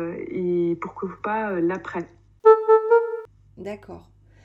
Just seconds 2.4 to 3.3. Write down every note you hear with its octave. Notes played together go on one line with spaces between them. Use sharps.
A4
A4
A#4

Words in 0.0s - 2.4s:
et pourquoi pas l'après.